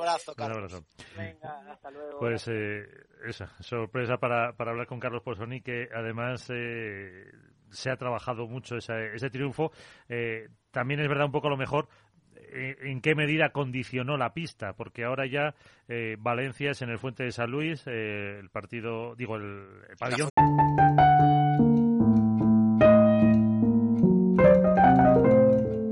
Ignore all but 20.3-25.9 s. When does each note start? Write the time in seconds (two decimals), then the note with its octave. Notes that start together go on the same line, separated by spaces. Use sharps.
20.37 D3 A5
20.58 A5
20.78 D3 G5
20.98 F#5
21.19 D3
21.59 A#3
22.00 A2
22.41 A2
22.81 A2 D#5
23.22 A2
23.62 A#3
24.03 F#3
24.38 C5
24.43 F#3 D5
24.64 D#5
24.77 G5
24.84 C3 F#5
24.99 F#5
25.05 D#5
25.16 A#4
25.24 A2 C5
25.65 A3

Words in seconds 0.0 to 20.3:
Un abrazo, Carlos. Un abrazo. Venga, hasta luego. Pues eh, esa sorpresa para, para hablar con Carlos Posoni, que además eh, se ha trabajado mucho ese, ese triunfo. Eh, también es verdad un poco a lo mejor eh, en qué medida condicionó la pista, porque ahora ya eh, Valencia es en el Fuente de San Luis, eh, el partido, digo, el, pabellón